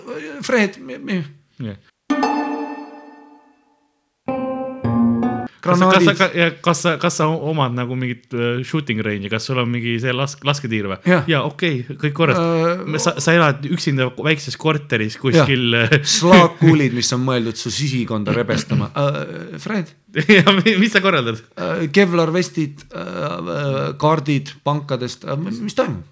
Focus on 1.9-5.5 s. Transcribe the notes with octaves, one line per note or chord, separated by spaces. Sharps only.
D4
A5
C4
A#2
B3